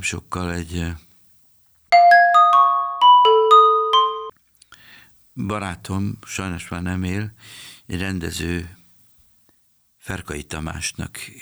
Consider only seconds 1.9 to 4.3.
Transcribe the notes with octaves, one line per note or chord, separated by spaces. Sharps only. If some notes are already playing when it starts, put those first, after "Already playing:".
F5
G#6
D#6
C#6
B5
A4
D#6
C6